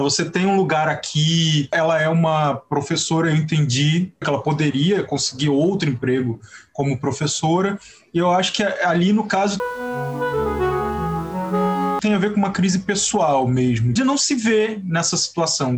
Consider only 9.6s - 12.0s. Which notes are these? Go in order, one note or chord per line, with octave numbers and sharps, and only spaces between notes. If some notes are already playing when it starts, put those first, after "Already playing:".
Already playing: B4
B3
C#3
D4
B4
D2 A4
G#4
C#3
F#4
D2 G#4
E3
E4
F#3
F#3 G#4
C#4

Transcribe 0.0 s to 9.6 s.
você tem um lugar aqui. Ela é uma professora, eu entendi que ela poderia conseguir outro emprego como professora. E eu acho que ali, no caso,